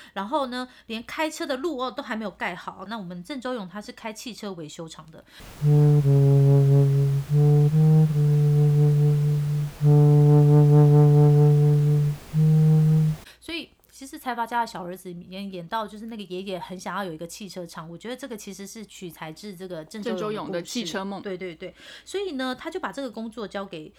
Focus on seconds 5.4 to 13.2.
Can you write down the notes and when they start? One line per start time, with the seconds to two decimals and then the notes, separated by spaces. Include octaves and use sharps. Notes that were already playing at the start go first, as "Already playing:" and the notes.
5.61 D3
6.03 C#3
7.29 D3
7.71 D#3
8.08 D#3
8.13 D3
9.81 D3
12.33 D#3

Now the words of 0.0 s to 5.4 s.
然后呢，连开车的路哦都还没有盖好。那我们郑周勇他是开汽车维修厂的，